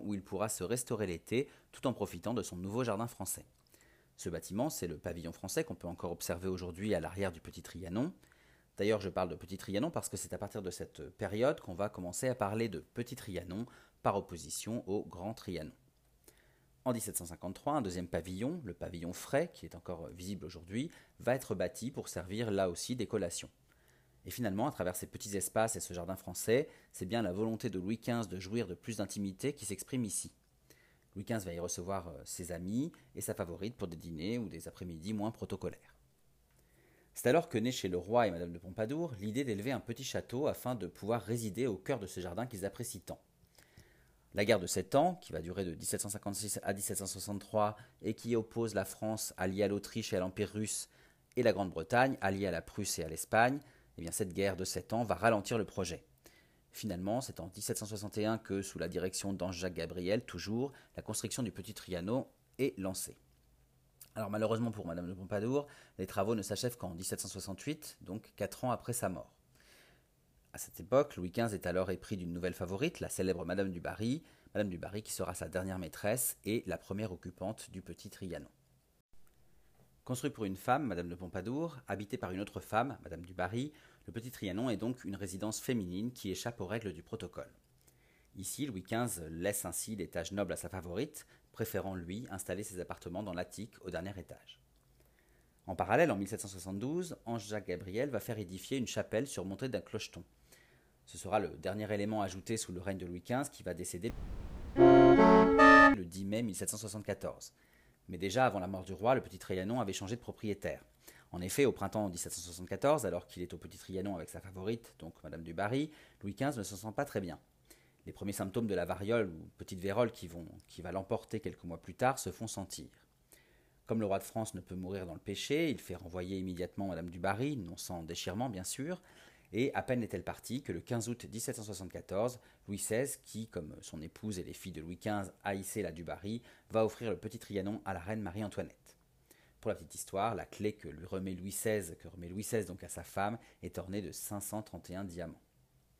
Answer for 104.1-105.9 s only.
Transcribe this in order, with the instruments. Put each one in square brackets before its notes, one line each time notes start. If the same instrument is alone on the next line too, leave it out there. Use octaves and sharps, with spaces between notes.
[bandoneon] C3 [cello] C#4 [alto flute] F4
[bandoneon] F#3 A3 [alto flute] A4
[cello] C#4 [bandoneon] D5 D#5 A5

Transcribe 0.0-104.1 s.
où il pourra se restaurer l'été tout en profitant de son nouveau jardin français. Ce bâtiment, c'est le pavillon français qu'on peut encore observer aujourd'hui à l'arrière du Petit Trianon. D'ailleurs, je parle de Petit Trianon parce que c'est à partir de cette période qu'on va commencer à parler de Petit Trianon par opposition au Grand Trianon. En 1753, un deuxième pavillon, le pavillon frais, qui est encore visible aujourd'hui, va être bâti pour servir là aussi des collations. Et finalement, à travers ces petits espaces et ce jardin français, c'est bien la volonté de Louis XV de jouir de plus d'intimité qui s'exprime ici. Louis XV va y recevoir euh, ses amis et sa favorite pour des dîners ou des après-midi moins protocolaires. C'est alors que naît chez le roi et Madame de Pompadour l'idée d'élever un petit château afin de pouvoir résider au cœur de ce jardin qu'ils apprécient tant. La guerre de Sept Ans, qui va durer de 1756 à 1763 et qui oppose la France alliée à l'Autriche et à l'Empire russe et la Grande-Bretagne alliée à la Prusse et à l'Espagne, eh bien cette guerre de Sept Ans va ralentir le projet. Finalement, c'est en 1761 que, sous la direction d'Ange-Jacques Gabriel, toujours, la construction du Petit Trianon est lancée. Alors malheureusement pour Madame de Pompadour, les travaux ne s'achèvent qu'en 1768, donc quatre ans après sa mort. À cette époque, Louis XV est alors épris d'une nouvelle favorite, la célèbre Madame du Barry, Madame du Barry qui sera sa dernière maîtresse et la première occupante du Petit Trianon. Construit pour une femme, Madame de Pompadour, habité par une autre femme, Madame du Barry, le Petit Trianon est donc une résidence féminine qui échappe aux règles du protocole. Ici, Louis XV laisse ainsi l'étage noble à sa favorite, préférant lui installer ses appartements dans l'attique au dernier étage. En parallèle, en 1772, Ange-Jacques Gabriel va faire édifier une chapelle surmontée d'un clocheton. Ce sera le dernier élément ajouté sous le règne de Louis XV qui va décéder